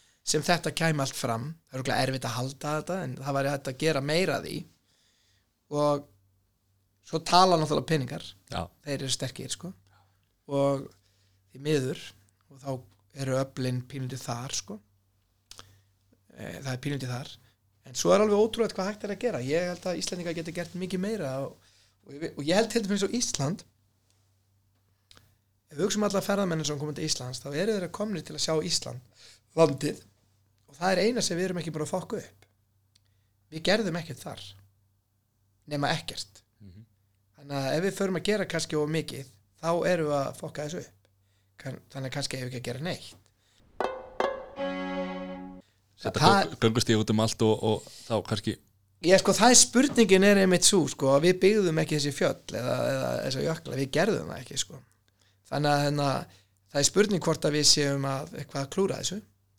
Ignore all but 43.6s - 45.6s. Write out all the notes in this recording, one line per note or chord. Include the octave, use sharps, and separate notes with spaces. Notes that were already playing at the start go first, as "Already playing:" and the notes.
B4 C5
C5 C#5
F#3 C#4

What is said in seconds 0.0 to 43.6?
sem þetta kæmi allt fram. Það er okkur erfitt að halda þetta en það væri hægt að gera meira því. Og svo tala náttúrulega peningar. Já, þeir eru sterkir sko. Og því miður og þá eru öflin pínundi þar sko það er pínundi þar. En svo er alveg ótrúlega hvað hægt er að gera. Ég held að Íslandinga getur gert mikið meira og, og, og ég held til dæmis á Ísland ef við hugsaum alla ferðamennin sem komið til Íslands þá eru þeirra komnir til að sjá Ísland landið og það er eina sem við erum ekki bara að fokka upp. Við gerðum ekkert þar nema ekkert. Þannig að ef við förum að gera kannski of mikið þá erum við að fokka þessu upp. Þannig að kannski ef við ekki að gera neitt